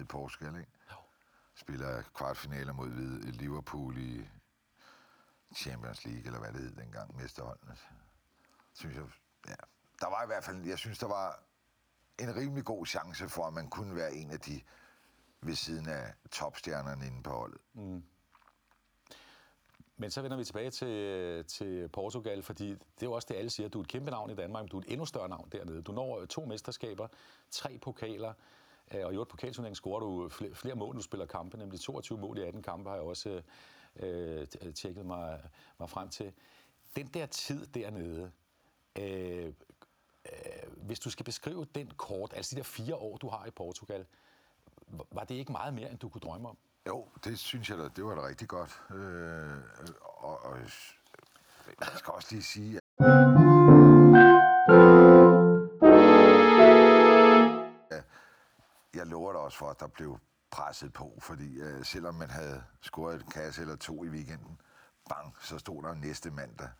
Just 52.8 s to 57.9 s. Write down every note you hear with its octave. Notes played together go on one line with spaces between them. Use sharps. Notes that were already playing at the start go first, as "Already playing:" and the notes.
C#3 B3 C4 F#5
D3 E3 F4
D3 A#3 C4
F#5 G6
F3 B3 C4 F4 A4 F6
G2 A#3 D#4 F#4 G#4 A4
E3 F#4 E5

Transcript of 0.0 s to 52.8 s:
Portugal, ikke? Jo. Spiller kvartfinaler mod Liverpool i Champions League, eller hvad det hed dengang, mesterholdene. Synes jeg, ja. Der var i hvert fald, jeg synes, der var en rimelig god chance for, at man kunne være en af de ved siden af topstjernerne inde på holdet. Mm. Men så vender vi tilbage til, til Portugal, fordi det er jo også det, alle siger. Du er et kæmpe navn i Danmark, men du er et endnu større navn dernede. Du når øh, to mesterskaber, tre pokaler, øh, og i otte pokalturnering scorer du flere, flere mål, du spiller kampe, nemlig 22 mål i 18 kampe, har jeg også øh, tjekket mig, mig frem til. Den der tid dernede, øh, øh, hvis du skal beskrive den kort, altså de der fire år, du har i Portugal, var det ikke meget mere, end du kunne drømme om? Jo, det synes jeg da, det var da rigtig godt. Øh, og, og jeg skal også lige sige,